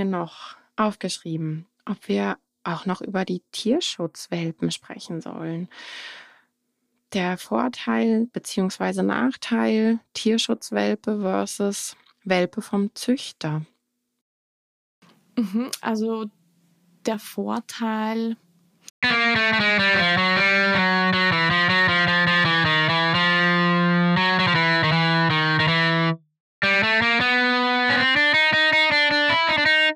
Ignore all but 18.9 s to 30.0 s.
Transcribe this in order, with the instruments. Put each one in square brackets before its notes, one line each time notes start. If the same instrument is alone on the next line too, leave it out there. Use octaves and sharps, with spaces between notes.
[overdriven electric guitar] B3
A#3
A3
A3
G#3
G3
F#3
F3
F#3
G3
F#3
F#3
E3
F3
F#3
F3
F3
F3
E3
D#3
E3
F3
F#3
F#3
F3
E3
D#3
E3
D#3
D#3
E3
G3
A3
A#3
B3
C#4
C4
D4
D#4
D#4
D#4
D4
D4
E4
D#4
D4
D#4